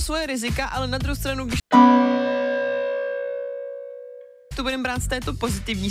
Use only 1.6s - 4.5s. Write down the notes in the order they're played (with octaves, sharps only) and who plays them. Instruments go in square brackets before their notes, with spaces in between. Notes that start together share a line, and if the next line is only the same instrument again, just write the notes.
[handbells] B3 C#4 D#5 [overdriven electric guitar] B4 C#5 [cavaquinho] F#5 B5 D6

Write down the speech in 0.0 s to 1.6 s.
svoje rizika, ale na druhou stranu, když